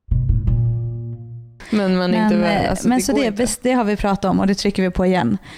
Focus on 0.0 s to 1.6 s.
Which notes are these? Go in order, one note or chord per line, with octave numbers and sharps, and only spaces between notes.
B2
A2
A#2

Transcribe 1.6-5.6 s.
Men man Men, inte eh, väl, alltså, men det så det, inte. det har vi pratat om och det trycker vi på igen.